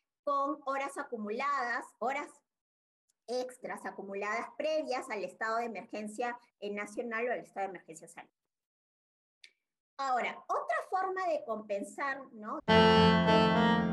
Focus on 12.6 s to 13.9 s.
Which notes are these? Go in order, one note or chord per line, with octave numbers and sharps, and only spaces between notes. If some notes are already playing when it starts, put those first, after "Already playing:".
F2 A3
F2
D#3 A3
A3 A#3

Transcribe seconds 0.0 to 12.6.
con horas acumuladas, horas extras acumuladas previas al estado de emergencia nacional o al estado de emergencia sanitaria. Ahora, otra forma de compensar, ¿no?